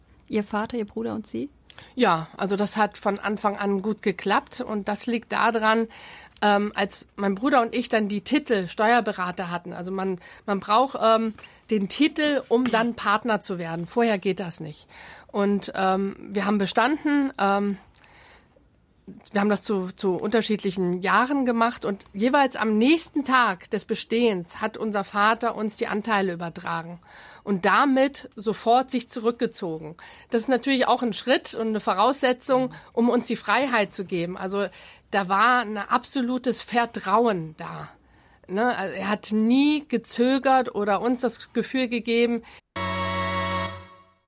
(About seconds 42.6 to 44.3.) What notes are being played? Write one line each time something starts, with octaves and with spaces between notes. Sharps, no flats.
F#2 E4 C#5 A#5 B5 C#6